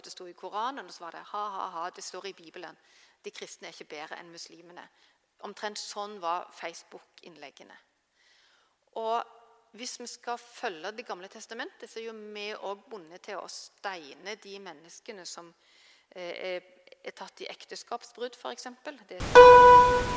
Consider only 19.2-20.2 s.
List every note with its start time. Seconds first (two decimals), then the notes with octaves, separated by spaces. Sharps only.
19.35 B4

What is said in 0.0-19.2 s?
at det sto i Koranen, og så var det ha, ha, ha, det står i Bibelen. De kristne er ikke bedre enn muslimene. Omtrent sånn var Facebook-innleggene. Og hvis vi skal følge Det gamle testamentet, så er jo vi òg bundet til å steine de menneskene som eh, er tatt i ekteskapsbrudd, f.eks. Det